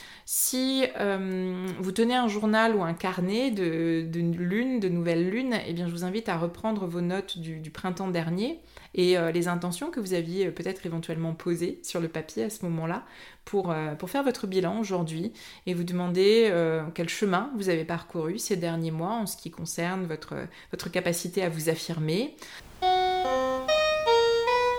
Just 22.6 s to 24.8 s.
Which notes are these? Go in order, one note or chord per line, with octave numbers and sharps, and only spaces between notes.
F#4
C4
D#5
A#4
B4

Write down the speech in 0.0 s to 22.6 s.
Si euh, vous tenez un journal ou un carnet de, lune, de nouvelles lunes, eh bien je vous invite à reprendre vos notes du, printemps dernier et euh, les intentions que vous aviez euh, peut-être éventuellement posées sur le papier à ce moment-là pour, pour faire votre bilan aujourd'hui et vous demander quel chemin vous avez parcouru ces derniers mois en ce qui concerne votre, votre capacité à vous affirmer,